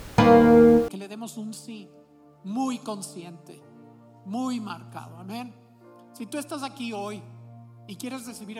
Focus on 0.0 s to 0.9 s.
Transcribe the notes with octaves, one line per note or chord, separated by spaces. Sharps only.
D#2 A#3 B4